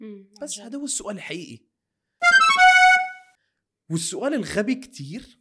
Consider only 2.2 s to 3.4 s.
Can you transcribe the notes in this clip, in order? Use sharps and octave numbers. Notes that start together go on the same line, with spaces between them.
F5
G6
E6
C#6
F#5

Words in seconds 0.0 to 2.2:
بس. هذا هو السؤال الحقيقي.